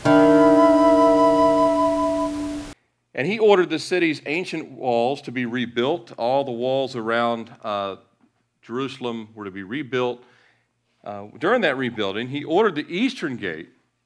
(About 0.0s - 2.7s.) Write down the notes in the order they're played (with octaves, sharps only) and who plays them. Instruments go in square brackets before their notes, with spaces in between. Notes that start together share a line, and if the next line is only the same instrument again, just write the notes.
[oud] D#3 [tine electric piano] D4 [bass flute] E5 [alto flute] B5